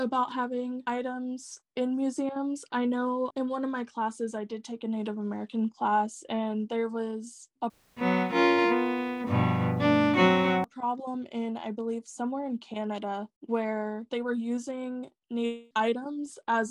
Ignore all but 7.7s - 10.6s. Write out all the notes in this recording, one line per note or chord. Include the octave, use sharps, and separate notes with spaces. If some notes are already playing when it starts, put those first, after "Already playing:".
F#3 B3
C#4 F4 A#4
B3
G2 B2 F3
A3 D4
F#3 C4 F#4